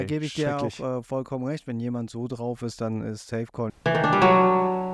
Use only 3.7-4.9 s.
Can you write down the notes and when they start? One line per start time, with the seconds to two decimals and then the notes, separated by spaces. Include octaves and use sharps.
3.86 E3
3.95 D#3
4.04 D4
4.13 G3
4.22 F#3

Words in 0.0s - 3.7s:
gebe ich dir auch äh, vollkommen recht. Wenn jemand so drauf ist, dann ist Safecall